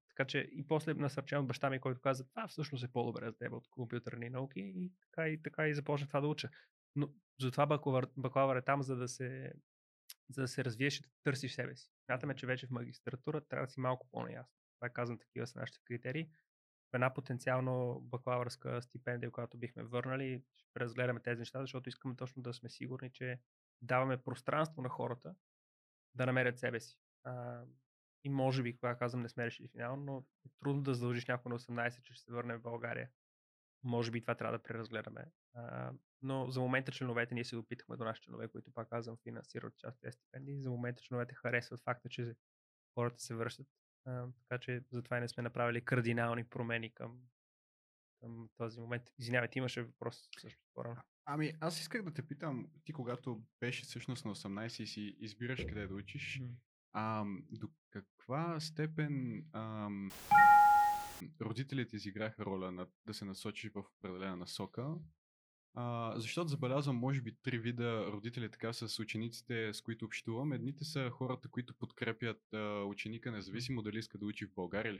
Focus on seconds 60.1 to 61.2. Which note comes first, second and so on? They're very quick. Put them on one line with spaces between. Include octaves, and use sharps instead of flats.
G#5 F6 A#6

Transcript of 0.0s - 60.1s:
Така че и после насърчавам баща ми, който каза, това всъщност е по-добре за теб от компютърни науки и така и, така и започнах това да уча. Но затова бакалавър, бакалавър е там, за да се за да се развиеш и да търсиш себе си. Смятаме, че вече в магистратура трябва да си малко по-наясно. Това казвам, такива са нашите критерии. В една потенциално бакалавърска стипендия, която бихме върнали, ще преразгледаме тези неща, защото искаме точно да сме сигурни, че даваме пространство на хората да намерят себе си. А, и може би, когато казвам, не сме решили финално, но е трудно да задължиш някой на 18, че ще се върне в България. Може би това трябва да преразгледаме. А, но за момента членовете, ние се допитахме до нашите членове, които пак казвам, финансират част от тези стипендии. За момента членовете харесват факта, че хората се връщат. А, така че затова и не сме направили кардинални промени към, към този момент. Извинявайте, имаше въпрос също по Ами, аз исках да те питам, ти когато беше всъщност на 18 и си избираш къде да учиш, mm. а, до каква степен а,